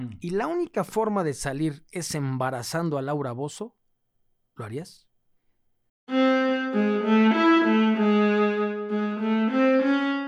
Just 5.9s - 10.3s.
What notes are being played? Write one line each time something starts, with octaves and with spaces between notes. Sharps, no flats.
C4
G#3
A3
E4
A3
G#3
G#3
A3
C4
C#4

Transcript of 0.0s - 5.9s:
y la única forma de salir es embarazando a Laura Bozo, ¿lo harías?